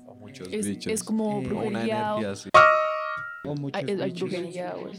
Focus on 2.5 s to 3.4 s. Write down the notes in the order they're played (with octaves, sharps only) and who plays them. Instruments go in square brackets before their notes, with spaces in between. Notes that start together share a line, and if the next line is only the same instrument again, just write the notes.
[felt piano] D#5 C#6 D6 E6 F6 A#6